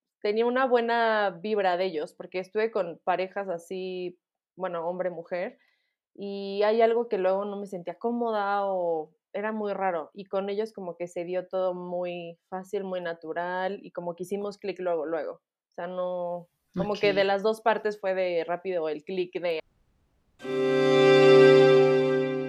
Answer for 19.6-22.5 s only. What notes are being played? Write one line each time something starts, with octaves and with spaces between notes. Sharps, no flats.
D3 C4 G4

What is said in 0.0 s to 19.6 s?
tenía una buena vibra de ellos, porque estuve con parejas así, bueno, hombre-mujer, y hay algo que luego no me sentía cómoda o era muy raro. Y con ellos como que se dio todo muy fácil, muy natural, y como que hicimos clic luego, luego. O sea, no, como que de las dos partes fue de rápido el clic de,